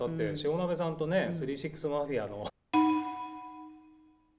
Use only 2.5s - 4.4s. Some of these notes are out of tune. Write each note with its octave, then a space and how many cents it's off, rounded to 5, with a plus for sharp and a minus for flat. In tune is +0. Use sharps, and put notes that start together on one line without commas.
D#4 +0 F#5 +0 B5 +0